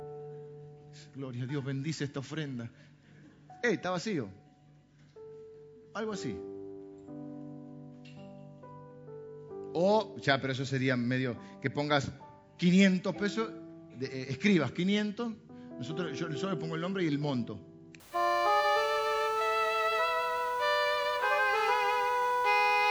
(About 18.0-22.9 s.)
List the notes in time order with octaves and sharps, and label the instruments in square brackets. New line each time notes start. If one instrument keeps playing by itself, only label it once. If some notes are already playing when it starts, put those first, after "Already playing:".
[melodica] F4 [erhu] D5
[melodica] G#4
G#4
A4
[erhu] E5
[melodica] A4
B4
[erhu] D5
[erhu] G#4 [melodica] C5
[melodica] D5
C5
A4
B4
[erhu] G#4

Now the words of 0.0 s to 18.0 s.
Gloria a Dios, bendice esta ofrenda. ¡Eh, está vacío! Algo así. O, ya, pero eso sería medio, que pongas 500 pesos, eh, escribas 500, nosotros, yo solo pongo el nombre y el monto.